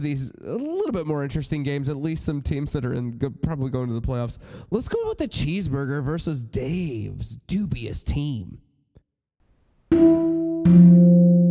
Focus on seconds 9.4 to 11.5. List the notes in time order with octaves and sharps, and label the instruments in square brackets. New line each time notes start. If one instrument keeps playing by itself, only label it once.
[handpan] E4
F3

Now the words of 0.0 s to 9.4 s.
these a little bit more interesting games. At least some teams that are in go, probably going to the playoffs. Let's go with the cheeseburger versus Dave's dubious team.